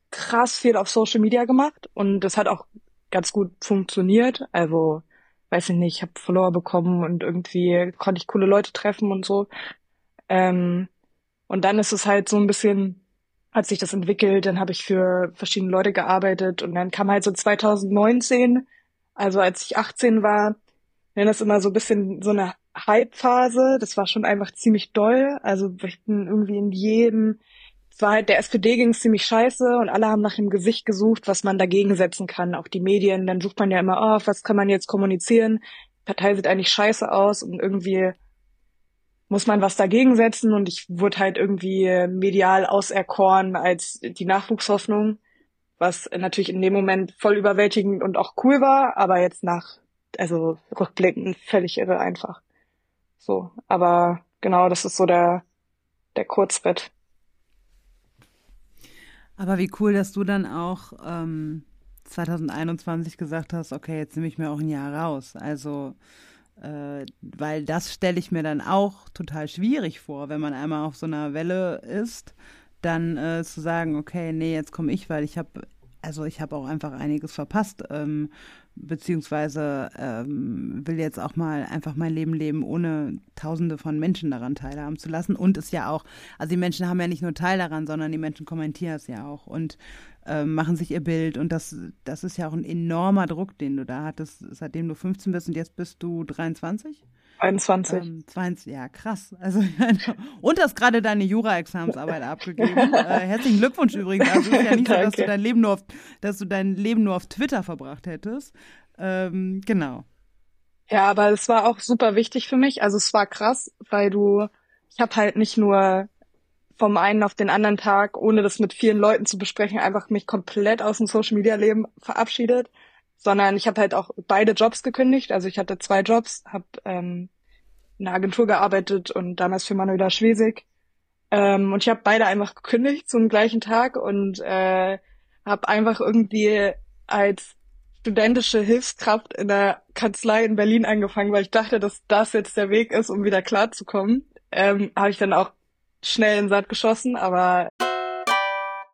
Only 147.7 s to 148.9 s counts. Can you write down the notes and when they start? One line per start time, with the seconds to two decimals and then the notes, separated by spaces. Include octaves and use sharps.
147.80 F#4 C5 E5
148.27 D5 G5 B5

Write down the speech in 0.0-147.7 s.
krass viel auf Social Media gemacht und das hat auch ganz gut funktioniert. Also, weiß ich nicht, ich habe Follower bekommen und irgendwie konnte ich coole Leute treffen und so. Ähm, und dann ist es halt so ein bisschen, hat sich das entwickelt, dann habe ich für verschiedene Leute gearbeitet und dann kam halt so 2019, also als ich 18 war, nenne das immer so ein bisschen so eine Hype-Phase. Das war schon einfach ziemlich doll. Also ich bin irgendwie in jedem war halt, der SPD ging es ziemlich scheiße und alle haben nach dem Gesicht gesucht, was man dagegen setzen kann. Auch die Medien, dann sucht man ja immer, oh, was kann man jetzt kommunizieren? Die Partei sieht eigentlich scheiße aus und irgendwie muss man was dagegen setzen und ich wurde halt irgendwie medial auserkoren als die Nachwuchshoffnung, was natürlich in dem Moment voll überwältigend und auch cool war, aber jetzt nach, also rückblickend völlig irre einfach. So, aber genau, das ist so der, der Kurzbett. Aber wie cool, dass du dann auch ähm, 2021 gesagt hast, okay, jetzt nehme ich mir auch ein Jahr raus. Also, äh, weil das stelle ich mir dann auch total schwierig vor, wenn man einmal auf so einer Welle ist, dann äh, zu sagen, okay, nee, jetzt komme ich, weil ich habe also ich habe auch einfach einiges verpasst, ähm, beziehungsweise ähm, will jetzt auch mal einfach mein Leben leben, ohne Tausende von Menschen daran teilhaben zu lassen. Und es ja auch, also die Menschen haben ja nicht nur Teil daran, sondern die Menschen kommentieren es ja auch und ähm, machen sich ihr Bild. Und das, das ist ja auch ein enormer Druck, den du da hattest, seitdem du 15 bist und jetzt bist du 23? 21. Ähm, 20, ja, krass. Also, und hast gerade deine Jura-Examensarbeit abgegeben. Äh, herzlichen Glückwunsch übrigens. Also, es ist ja nicht so, dass du dein Leben nur auf, dass du dein Leben nur auf Twitter verbracht hättest. Ähm, genau. Ja, aber es war auch super wichtig für mich. Also, es war krass, weil du, ich habe halt nicht nur vom einen auf den anderen Tag, ohne das mit vielen Leuten zu besprechen, einfach mich komplett aus dem Social Media Leben verabschiedet, sondern ich habe halt auch beide Jobs gekündigt. Also ich hatte zwei Jobs, habe ähm, in einer Agentur gearbeitet und damals für Manuela Schwesig. Ähm, und ich habe beide einfach gekündigt zum gleichen Tag und äh, habe einfach irgendwie als studentische Hilfskraft in der Kanzlei in Berlin angefangen, weil ich dachte, dass das jetzt der Weg ist, um wieder klarzukommen. Ähm, habe ich dann auch schnell in den Sand geschossen, aber